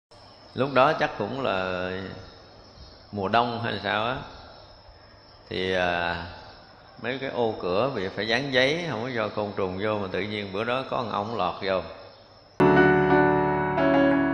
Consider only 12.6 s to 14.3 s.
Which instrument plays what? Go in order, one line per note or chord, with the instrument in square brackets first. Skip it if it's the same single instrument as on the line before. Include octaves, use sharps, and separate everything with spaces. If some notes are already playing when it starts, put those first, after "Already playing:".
Already playing: [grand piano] D2 C#3 F#3 A3 D4 F#4
D4 F#4
D4 F#4
C#4 E4
C#4 E4
C#4